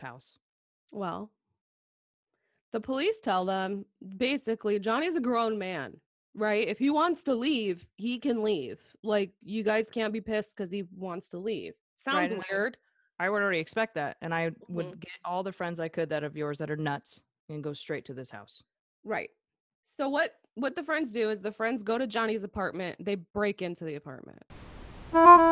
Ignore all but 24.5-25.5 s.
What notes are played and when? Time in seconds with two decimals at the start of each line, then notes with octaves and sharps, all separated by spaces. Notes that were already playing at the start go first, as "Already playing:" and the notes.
25.14 E4
25.25 F4
25.37 E4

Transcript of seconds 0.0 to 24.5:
house. Well, The police tell them basically Johnny's a grown man, right? If he wants to leave, he can leave. Like you guys can't be pissed because he wants to leave. Sounds I- weird. I would already expect that, and I would Mhm. get all the friends I could that of yours that are nuts and go straight to this house. Right. So what what the friends do is the friends go to Johnny's apartment. They break into the apartment.